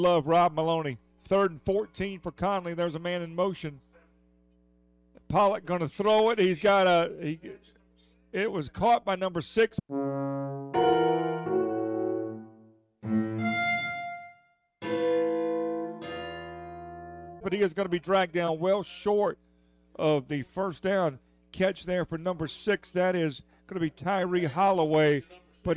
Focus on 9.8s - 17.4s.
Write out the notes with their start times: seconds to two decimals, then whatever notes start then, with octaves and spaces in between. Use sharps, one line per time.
9.90 C#3
10.74 E3 F4 A#4 F#5
11.46 A2 F#4
13.02 A2
13.41 F5
14.82 E3 A3 F4 B4
16.02 E2 F4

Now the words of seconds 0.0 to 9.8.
love Rob Maloney. Third and 14 for Conley. There's a man in motion. Pollock going to throw it. He's got a. He, it was caught by number six,